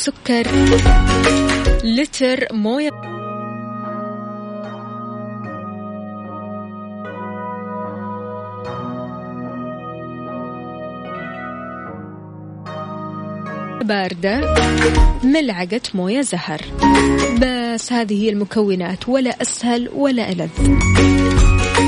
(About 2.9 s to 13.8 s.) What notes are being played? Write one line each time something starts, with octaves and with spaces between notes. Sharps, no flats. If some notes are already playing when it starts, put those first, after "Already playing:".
Already playing: A#2 G#3 D#5
A#2 G#3 D#5
A#2 G#3
A#2 G#3 D#5
G#2 F#3 D#5
G#2 F#3
G#2 F#3 B4
G#2 F#3
E2 B2 F#3 D#5
E2 B2 F#3
E2 B2 F#3
E2 B2 F#3 F#5
E5
D#5
E5
G#2 D#3 F#3
G#2 D#3 F#3 D#5
G#2 D#3 F#3 C#5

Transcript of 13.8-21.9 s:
باردة ملعقة موية زهر. بس هذه هي المكونات ولا أسهل ولا ألذ.